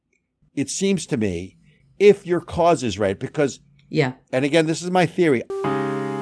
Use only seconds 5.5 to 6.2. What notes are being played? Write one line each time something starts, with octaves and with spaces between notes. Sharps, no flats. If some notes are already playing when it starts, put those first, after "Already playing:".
Already playing: G4
C#3 G#3 D#4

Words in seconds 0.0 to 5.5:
It seems to me if your cause is right, because yeah. And again, this is my theory.